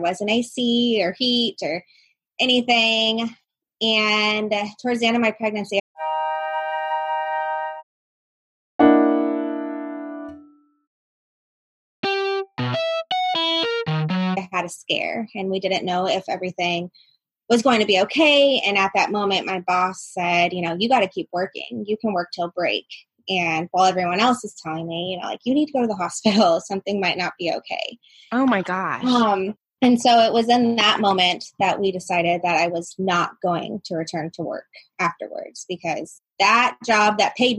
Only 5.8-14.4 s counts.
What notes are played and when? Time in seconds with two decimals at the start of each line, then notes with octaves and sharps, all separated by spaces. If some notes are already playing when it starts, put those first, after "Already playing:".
5.98 D#5 G5 A#5
8.79 A#3 D4 E4 D#5 F#5
12.05 G4
12.59 B2
12.74 E5
13.12 F#5
13.35 E4
13.63 A#4
13.87 D#3
14.10 F#3